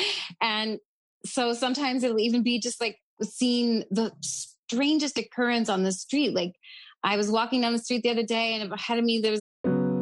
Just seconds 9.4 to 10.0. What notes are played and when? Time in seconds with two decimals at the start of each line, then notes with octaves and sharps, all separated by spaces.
9.64 C#3 F#3 B3